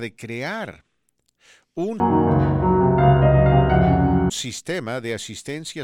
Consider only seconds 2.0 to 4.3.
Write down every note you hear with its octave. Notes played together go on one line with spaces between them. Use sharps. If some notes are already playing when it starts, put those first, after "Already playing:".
Already playing: F#2 F#3 A#3 F#5 G#5
D#3
C#2
C#2
F#3
C3
C#2 F5
C#2
D#5
F#3
F5
C3
F2 F#5
C#4
F#3